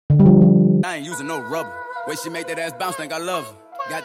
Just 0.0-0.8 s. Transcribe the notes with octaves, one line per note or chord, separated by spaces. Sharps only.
D3
G3
F3
F3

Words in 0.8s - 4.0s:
I ain't using no rubber. Way she make that ass bounce, think I love her. Got